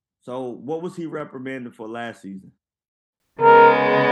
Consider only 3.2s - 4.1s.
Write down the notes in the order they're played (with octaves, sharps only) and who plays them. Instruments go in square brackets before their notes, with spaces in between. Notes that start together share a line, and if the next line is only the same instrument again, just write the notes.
[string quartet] C#3 G#3 B3 [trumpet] A#4